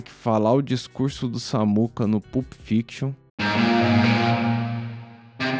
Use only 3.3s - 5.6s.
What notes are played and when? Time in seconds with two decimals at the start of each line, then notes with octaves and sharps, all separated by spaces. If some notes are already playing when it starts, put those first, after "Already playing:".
3.39 G#2
3.56 A#2
3.80 G#2
4.03 A#2
5.40 C3